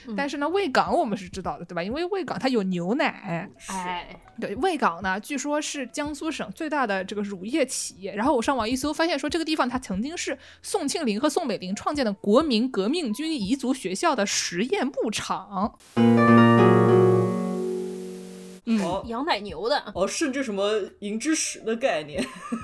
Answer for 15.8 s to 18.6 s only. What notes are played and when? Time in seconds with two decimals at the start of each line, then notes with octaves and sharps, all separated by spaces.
15.97 A#2 B4
16.17 D5
16.28 A#2
16.37 A#4
16.58 F#3 G#4
16.88 F#3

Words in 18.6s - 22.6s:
嗯，养奶牛的。哦，甚至什么银之石的概念，